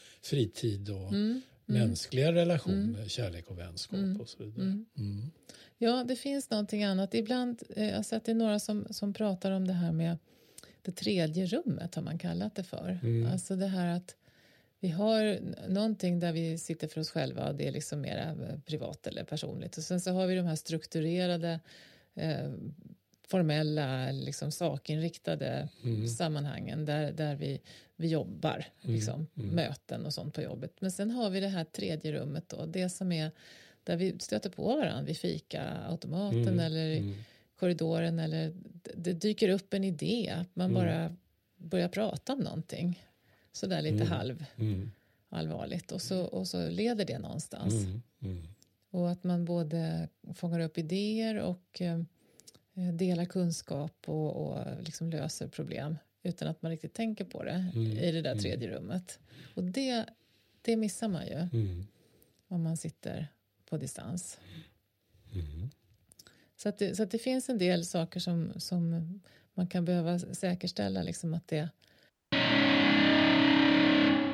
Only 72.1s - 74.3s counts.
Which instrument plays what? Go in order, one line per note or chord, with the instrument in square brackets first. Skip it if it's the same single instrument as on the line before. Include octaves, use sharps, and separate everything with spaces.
[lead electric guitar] C#4 D#4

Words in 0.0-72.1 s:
fritid och Mm. mänskliga relationer, kärlek och vänskap och så vidare. Mm. ja, det finns någonting annat. Ibland, eh, har sett det är några som, som pratar om det här med det tredje rummet har man kallat det för. Alltså det här att vi har någonting där vi sitter för oss själva och det är liksom mera eh, privat eller personligt. Och sen så har vi de här strukturerade eh, formella, liksom sakinriktade sammanhangen där, där vi, vi jobbar, liksom, möten och sånt på jobbet. Men sen har vi det här tredje rummet då, det som är där vi stöter på varandra vid fikaautomaten eller i korridoren eller det dyker upp en idé, att man bara börjar prata om någonting sådär lite halv Mm. allvarligt och så, och så leder det någonstans. Mm. Mm. Och att man både fångar upp idéer och eh, delar kunskap och, och liksom löser problem utan att man riktigt tänker på det i det där tredje rummet. Och det, det missar man ju Mm. om man sitter på distans. Mm. Så, att det, så att det finns en del saker som, som man kan behöva säkerställa liksom att, det,